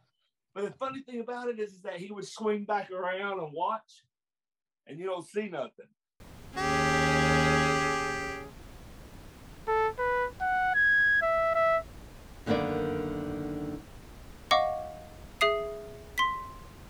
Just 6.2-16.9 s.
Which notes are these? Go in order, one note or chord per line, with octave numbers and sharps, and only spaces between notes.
D#2 C#4 G4 G#4
A4
B4
F#5
G#6
E5
E5
F#2 D3 D#3 A#3 B3 D5
D#5 F5 F#5 C#6 D6
G#4 E5 D#6 C7
C6 B6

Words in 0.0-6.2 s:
But the funny thing about it is, is that he would swing back around and watch, and you don't see nothing.